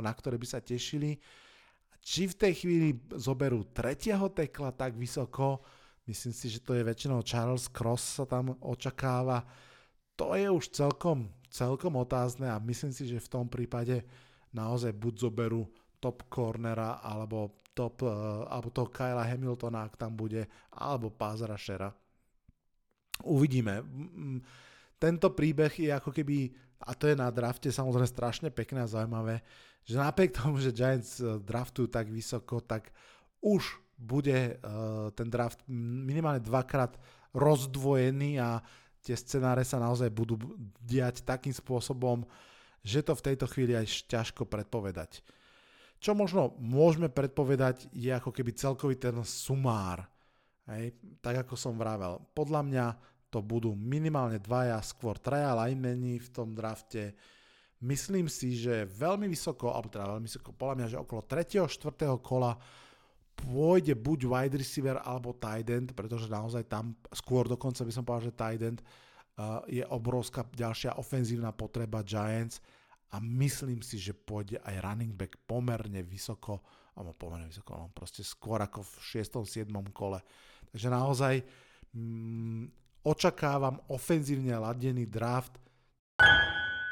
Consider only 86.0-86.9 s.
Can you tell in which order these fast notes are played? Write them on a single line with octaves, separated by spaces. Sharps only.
F#6 G#6 G7